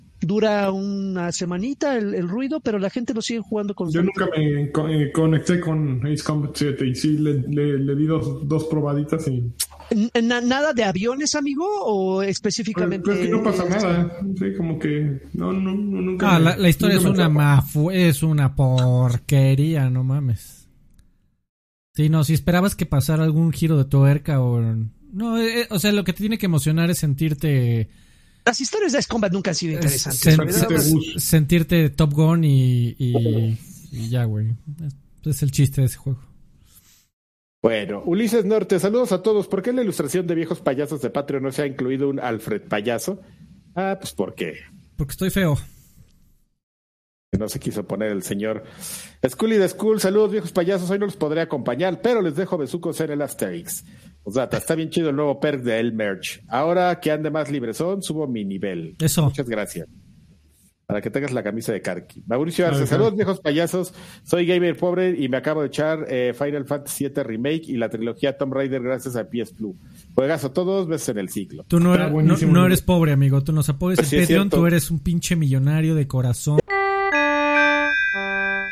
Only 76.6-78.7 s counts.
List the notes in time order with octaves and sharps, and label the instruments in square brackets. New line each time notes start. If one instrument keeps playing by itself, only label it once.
[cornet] G4 [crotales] B6
[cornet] D4 [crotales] G#6 D#7
[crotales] G6 D7
[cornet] G3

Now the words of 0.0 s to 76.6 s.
dura una semanita el, el ruido, pero la gente lo sigue jugando Yo constantemente. nunca me eh, conecté con Ace Combat 7 y sí le, le- le di dos, dos probaditas y ¿Nada de aviones, amigo? ¿O pues, específicamente? pues que no pasa nada. Sí, como que no, no, no, nunca. Ah, me- la, la historia es nunca una mafu, es una porquería, no mames. Sí, no, si esperabas que pasara algún giro de tuerca o... No, eh, o sea, lo que te tiene que emocionar es sentirte... Las historias de Ace Combat nunca han sido es interesantes. sentirte Top Gun y, y, y ya, güey. Es, es el chiste de ese juego. Bueno, Ulises Norte, saludos a todos. ¿Por qué en la ilustración de viejos payasos de Patreon no se ha incluido un Alfred payaso? Ah, pues porque Porque estoy feo. no se quiso poner el señor. Scully de School, saludos viejos payasos. Hoy no los podré acompañar, pero les dejo besucos en el Asterix. Os data, está bien chido el nuevo perk de El Merch. Ahora que ande más librezón, subo mi nivel. Eso. Muchas gracias. Para que tengas la camisa de Karki. Mauricio Arce, saludos viejos payasos. Soy gamer pobre y me acabo de echar eh, Final Fantasy VII Remake y la trilogía Tomb Raider gracias a PS Plus. Juegas a todos, ves en el ciclo. Tú no, eres, no, buenísimo. no eres pobre, amigo. Tú nos apoyas Pues sí, en Patreon. Tú eres un pinche millonario de corazón.